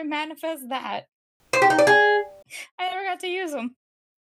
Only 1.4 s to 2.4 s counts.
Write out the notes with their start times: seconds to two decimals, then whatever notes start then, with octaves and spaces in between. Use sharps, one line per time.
1.53 C5
1.62 G4
1.70 D#4
1.79 D5
1.87 G#4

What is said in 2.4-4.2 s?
I never got to use them.